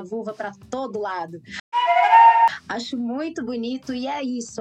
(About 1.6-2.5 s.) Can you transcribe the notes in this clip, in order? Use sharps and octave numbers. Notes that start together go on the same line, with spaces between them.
B5
F5
F#5
G#5
A#5